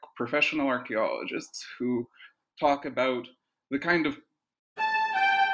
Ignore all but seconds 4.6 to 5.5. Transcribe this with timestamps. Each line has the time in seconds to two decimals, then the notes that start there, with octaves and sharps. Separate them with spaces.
4.78 A5
5.16 G5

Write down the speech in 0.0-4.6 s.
professional archaeologists who talk about the kind of